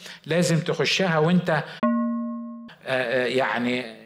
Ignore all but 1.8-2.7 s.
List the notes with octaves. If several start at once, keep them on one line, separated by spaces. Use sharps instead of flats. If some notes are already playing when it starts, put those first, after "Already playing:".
A#3